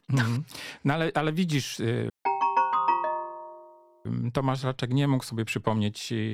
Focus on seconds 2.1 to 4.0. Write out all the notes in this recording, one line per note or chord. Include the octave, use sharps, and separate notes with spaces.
G4 G5 A#5
A#5 C#6
C5 A#5 C#6
C6 D#6
F4 A#5 C#6
D#5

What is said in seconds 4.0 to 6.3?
Tomasz Raczek nie mógł sobie przypomnieć y,